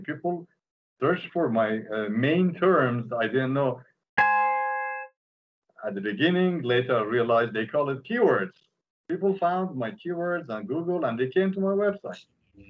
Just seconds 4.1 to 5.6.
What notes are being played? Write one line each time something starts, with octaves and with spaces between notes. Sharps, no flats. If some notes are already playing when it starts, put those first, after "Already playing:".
C5 G#5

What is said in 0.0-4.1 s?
People search for my uh, main terms. I didn't know